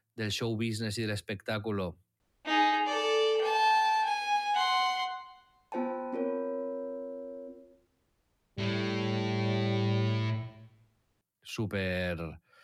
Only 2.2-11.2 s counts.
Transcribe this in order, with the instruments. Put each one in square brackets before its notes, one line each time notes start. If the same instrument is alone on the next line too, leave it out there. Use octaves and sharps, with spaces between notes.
[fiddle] D#4 G#4
A4 D5
G5 A5
G#5
F#5 C6
[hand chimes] B3 F4 C5 G5 A5
C4 F4 A#4 C#5
[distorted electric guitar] A2 [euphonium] G3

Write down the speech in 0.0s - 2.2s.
del show business y del espectáculo